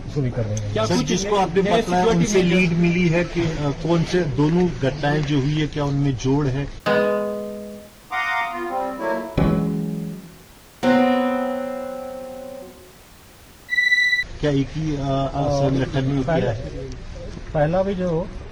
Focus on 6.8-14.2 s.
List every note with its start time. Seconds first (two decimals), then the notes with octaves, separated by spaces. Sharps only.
6.86 G#3 B3
8.11 F5 F#5 A#5 C6 D6 D#6
8.51 B3 F4
8.68 G3 C4
8.98 F#3 A3 A#3 E4
9.37 E3 F#3 G#3 C#4
10.83 F#3 B3 C4
13.68 B6